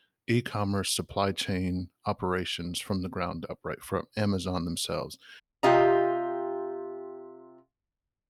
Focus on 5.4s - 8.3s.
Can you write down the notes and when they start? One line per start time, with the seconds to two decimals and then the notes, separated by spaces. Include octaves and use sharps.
5.63 C3 F4 G4 D#5 A#5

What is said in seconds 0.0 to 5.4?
e commerce supply chain operations from the ground up, right, from Amazon themselves.